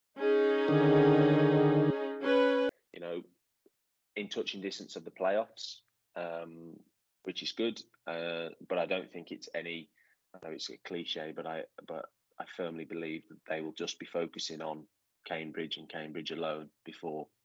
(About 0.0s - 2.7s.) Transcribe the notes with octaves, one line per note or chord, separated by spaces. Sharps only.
C#4 D#4 G#4
D3 D#3
C#4 B4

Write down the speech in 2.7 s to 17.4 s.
you know, in touching distance of the playoffs, um, which is good. Uh, but I don't think it's any. I know it's a cliche, but I but I firmly believe that they will just be focusing on Cambridge and Cambridge alone before